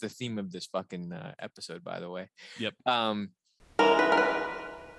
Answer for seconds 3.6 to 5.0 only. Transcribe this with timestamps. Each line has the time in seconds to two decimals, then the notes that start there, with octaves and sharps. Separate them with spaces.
3.79 E3 G#3 C#4 A#4
3.99 B4
4.12 A#4
4.17 B4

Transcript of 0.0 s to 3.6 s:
the theme of this fucking uh, episode by the way Yep. um